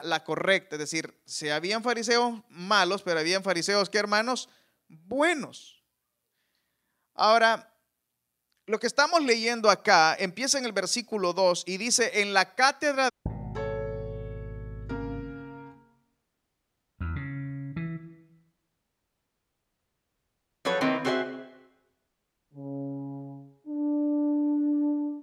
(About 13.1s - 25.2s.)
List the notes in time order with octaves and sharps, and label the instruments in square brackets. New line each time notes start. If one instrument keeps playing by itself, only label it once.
[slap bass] G#1 B2
[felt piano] A4 C#5
C#3 A#3 A#4
[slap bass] E2
C#3
E3
[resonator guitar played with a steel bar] F3 F#3 A4 B4 C#5
D#3 A#3 C4 E4 B4
C4 F#4 G#4 C5 C#5 E5
[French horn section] C#3
D4